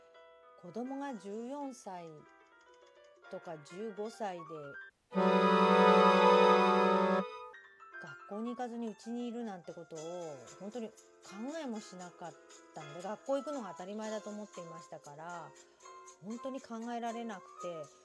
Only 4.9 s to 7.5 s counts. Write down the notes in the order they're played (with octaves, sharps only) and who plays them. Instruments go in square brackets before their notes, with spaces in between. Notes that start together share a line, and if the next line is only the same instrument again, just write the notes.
[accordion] F#3 G3 [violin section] A4 B4 D#6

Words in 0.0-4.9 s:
子供が14歳 とか15歳で